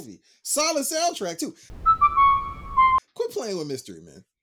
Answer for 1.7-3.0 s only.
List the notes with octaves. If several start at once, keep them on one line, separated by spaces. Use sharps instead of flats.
E6
D6
C#6
C6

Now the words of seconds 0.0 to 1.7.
movie. Solid soundtrack too.